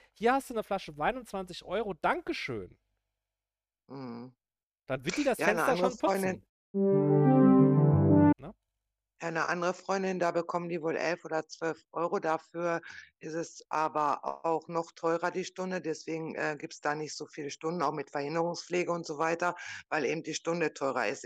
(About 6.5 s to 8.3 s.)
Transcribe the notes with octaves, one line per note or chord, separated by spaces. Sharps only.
G3
D3
G4
C4
G3
D3
E3
G2
D4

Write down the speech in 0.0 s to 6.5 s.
Hier hast du eine Flasche Wein und 20 Euro, Dankeschön. Mhm. Dann wird die das ja, Fenster schon putzen.